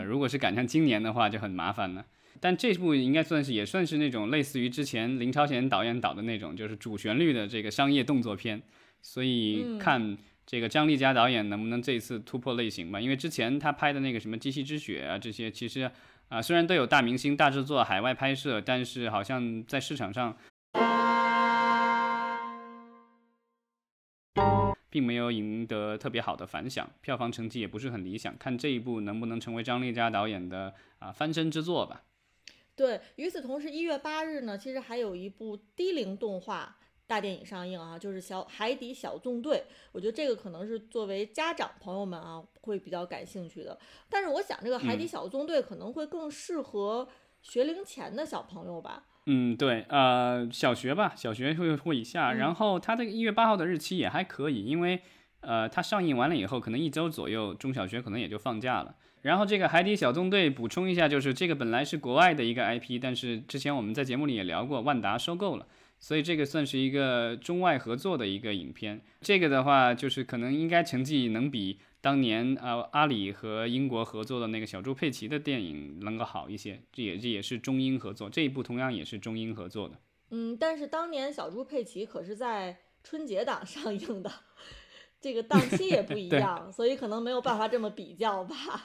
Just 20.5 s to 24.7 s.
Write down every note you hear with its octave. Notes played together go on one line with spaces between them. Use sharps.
A#3 C5
G#1 G3 G#4 A#5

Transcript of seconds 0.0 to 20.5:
如果是赶上今年的话，就很麻烦了。但这部应该算是也算是那种类似于之前林超贤导演导的那种，就是主旋律的这个商业动作片，所以看这个张丽佳导演能不能这一次突破类型吧。因为之前他拍的那个什么《机器之血》啊，这些其实啊虽然都有大明星大制作海外拍摄，但是好像在市场上